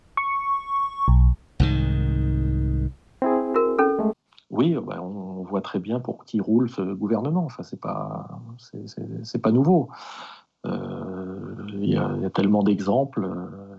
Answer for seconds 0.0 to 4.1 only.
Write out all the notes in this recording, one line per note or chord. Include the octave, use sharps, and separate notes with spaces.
C#6
B1
C2 G#2 D#3
C4 E4 G#4
F#4 A#4
C#4 A4
G#3 A3